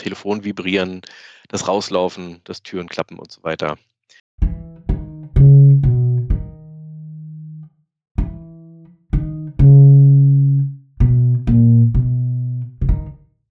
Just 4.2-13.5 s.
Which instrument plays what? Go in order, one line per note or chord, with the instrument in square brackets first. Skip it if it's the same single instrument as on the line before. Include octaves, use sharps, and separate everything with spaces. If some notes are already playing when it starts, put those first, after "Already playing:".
[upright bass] E3
D#3
C#3
B2
D#3
E3
D#3
C#3
B2
A#2
B2
C#3
D#3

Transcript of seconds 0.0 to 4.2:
Telefon vibrieren, das Rauslaufen, das Türen klappen und so weiter.